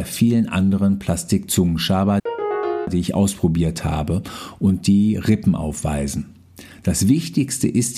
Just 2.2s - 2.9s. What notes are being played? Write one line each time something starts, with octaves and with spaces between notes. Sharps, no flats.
A#4
G#4
F#4
F4